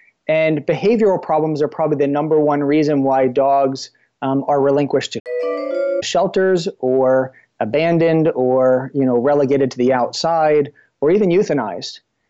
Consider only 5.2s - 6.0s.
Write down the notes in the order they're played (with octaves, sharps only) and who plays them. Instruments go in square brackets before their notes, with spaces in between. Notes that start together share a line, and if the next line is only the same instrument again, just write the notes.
[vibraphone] B4 D#5
D4 B4 D5 E5
C5 C#5
F4 C#5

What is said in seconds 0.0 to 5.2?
And behavioral problems are probably the number one reason why dogs um, are relinquished to